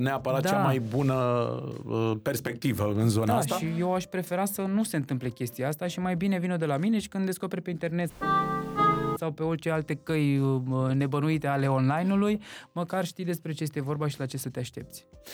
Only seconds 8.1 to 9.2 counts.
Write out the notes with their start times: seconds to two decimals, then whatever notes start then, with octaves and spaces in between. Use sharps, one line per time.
8.21 D#3 F#3 A3 C4 G4
8.77 C#3 E3 A3 G#4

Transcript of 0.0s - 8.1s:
neapărat Da. cea mai bună uh, perspectivă în zona Da, asta. și eu aș prefera să nu se întâmple chestia asta și mai bine vină de la mine și când descoperi pe internet